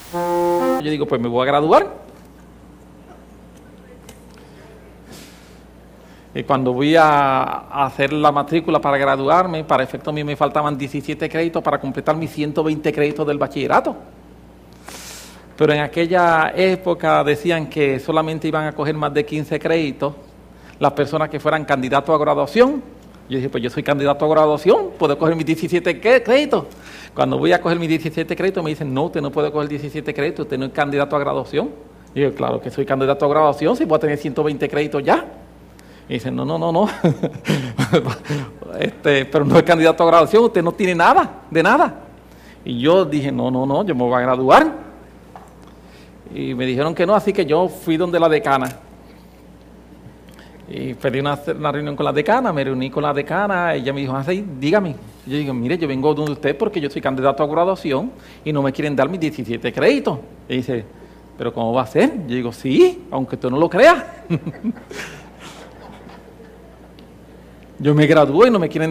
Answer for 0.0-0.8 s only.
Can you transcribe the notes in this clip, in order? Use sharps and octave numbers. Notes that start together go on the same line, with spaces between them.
F3
C4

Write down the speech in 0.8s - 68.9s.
yo digo, pues me voy a graduar. Y cuando voy a, hacer la matrícula para graduarme, para efecto a mí me faltaban 17 créditos para completar mis 120 créditos del bachillerato pero en aquella época decían que solamente iban a coger más de 15 créditos las personas que fueran candidatos a graduación. Yo dije, pues yo soy candidato a graduación, puedo coger mis 17 créditos. Cuando voy a coger mis 17 créditos me dicen, no, usted no puede coger 17 créditos, usted no es candidato a graduación. Y yo, claro que soy candidato a graduación, si puedo tener 120 créditos ya. Y dicen, no, no, no, no. este, pero no es candidato a graduación, usted no tiene nada, de nada. Y yo dije, no, no, no, yo me voy a graduar. Y me dijeron que no, así que yo fui donde la decana. Y pedí una, reunión con la decana, me reuní con la decana, ella me dijo, ah, dígame. Yo digo, mire, yo vengo donde usted porque yo soy candidato a graduación y no me quieren dar mis 17 créditos. Y dice, ¿pero cómo va a ser? Yo digo, sí, aunque tú no lo creas. yo me gradué y no me quieren